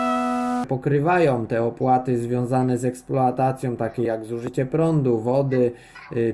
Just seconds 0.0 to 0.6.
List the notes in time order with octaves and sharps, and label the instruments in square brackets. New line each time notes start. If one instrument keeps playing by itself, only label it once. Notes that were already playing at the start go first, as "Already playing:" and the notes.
Already playing: [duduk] B3 [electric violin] E5